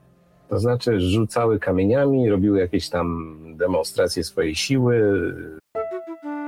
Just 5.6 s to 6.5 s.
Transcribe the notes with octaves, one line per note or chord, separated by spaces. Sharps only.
A4 E5
F#4
E4
D4